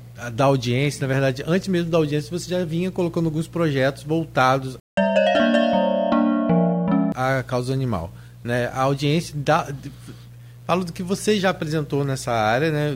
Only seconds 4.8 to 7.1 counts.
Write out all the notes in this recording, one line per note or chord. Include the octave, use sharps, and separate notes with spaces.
G3 D5 E5
C#5 D#5
F5
A#3 D4 D5 E5
D5 E5
G3
A#3 D4
F3
G#3 C#4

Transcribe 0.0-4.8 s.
da audiência, na verdade, antes mesmo da audiência, você já vinha colocando alguns projetos voltados